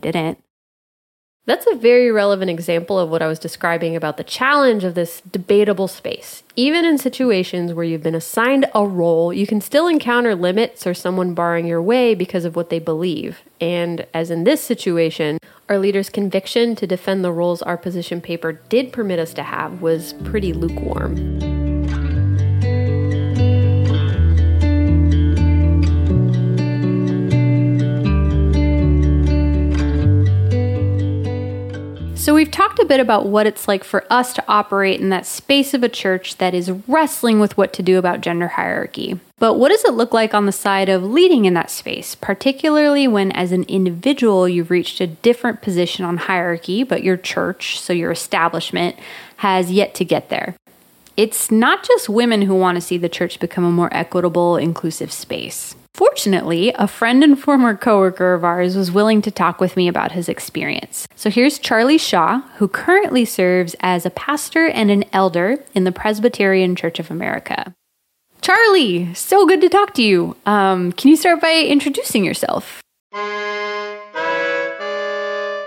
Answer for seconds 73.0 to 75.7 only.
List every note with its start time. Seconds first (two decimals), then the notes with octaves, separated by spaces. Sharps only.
73.15 G#3 C6
74.16 E4 B4 C#5
74.80 G#3 D5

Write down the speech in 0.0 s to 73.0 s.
didn't that's a very relevant example of what I was describing about the challenge of this debatable space. Even in situations where you've been assigned a role, you can still encounter limits or someone barring your way because of what they believe. And as in this situation, our leader's conviction to defend the roles our position paper did permit us to have was pretty lukewarm. So, we've talked a bit about what it's like for us to operate in that space of a church that is wrestling with what to do about gender hierarchy. But what does it look like on the side of leading in that space, particularly when, as an individual, you've reached a different position on hierarchy, but your church, so your establishment, has yet to get there? It's not just women who want to see the church become a more equitable, inclusive space. Fortunately, a friend and former coworker of ours was willing to talk with me about his experience. So here's Charlie Shaw, who currently serves as a pastor and an elder in the Presbyterian Church of America. Charlie, so good to talk to you. Um, can you start by introducing yourself?